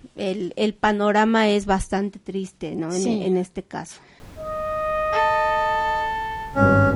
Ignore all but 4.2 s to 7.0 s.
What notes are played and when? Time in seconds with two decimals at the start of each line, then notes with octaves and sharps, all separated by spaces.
4.38 D#5
5.12 A4
6.55 G#1 G2 C#4